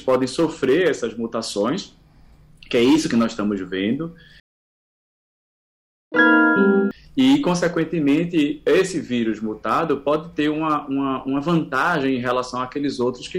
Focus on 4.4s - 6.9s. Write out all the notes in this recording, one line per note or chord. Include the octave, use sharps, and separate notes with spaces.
A#3 C4 D#4 B4 F6 G#6
G3 G#3 C4 G4